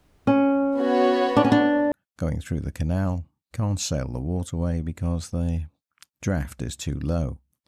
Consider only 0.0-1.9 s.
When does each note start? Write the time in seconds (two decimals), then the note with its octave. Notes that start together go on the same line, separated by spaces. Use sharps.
0.27 C#4
0.79 B3 F#4 C#5
1.37 D4
1.45 C#4
1.52 D4